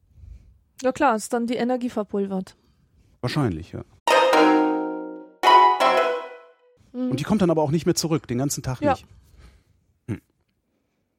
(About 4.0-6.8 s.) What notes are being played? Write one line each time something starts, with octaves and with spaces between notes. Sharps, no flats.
C5 D#5 A5 A#5
F#3 C4 D#4 A#4
F#4 G#4 D#5 B5
F#3 C4 E5 C6
B4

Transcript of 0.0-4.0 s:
ja klar, ist dann die Energie verpulvert. Wahrscheinlich, ja.